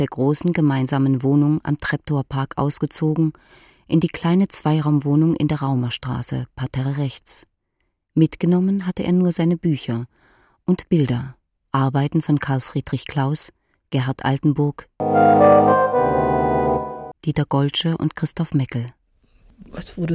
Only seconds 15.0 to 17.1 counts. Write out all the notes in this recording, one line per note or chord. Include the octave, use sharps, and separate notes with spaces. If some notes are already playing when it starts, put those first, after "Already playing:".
Already playing: G#2 D#3 B3
F5
D5
C5
D2 C3 D#3 B3 B4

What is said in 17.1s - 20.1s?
Dieter Golsche und Christoph Meckel. Es wurde